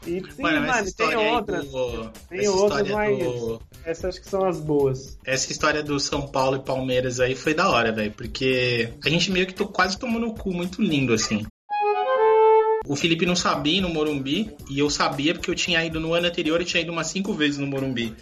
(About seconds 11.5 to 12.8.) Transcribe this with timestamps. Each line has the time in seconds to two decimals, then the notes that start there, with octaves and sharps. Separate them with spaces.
11.71 G#5
11.83 G#4
11.94 F#5
12.05 C5
12.17 A4